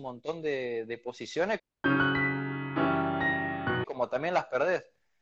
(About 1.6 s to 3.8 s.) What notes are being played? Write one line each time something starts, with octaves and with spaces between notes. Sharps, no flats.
C#3 F#3 C#4 G6
F#6
B6
F#2 E3 G3 C#4
A#6
B2 F#3 F#6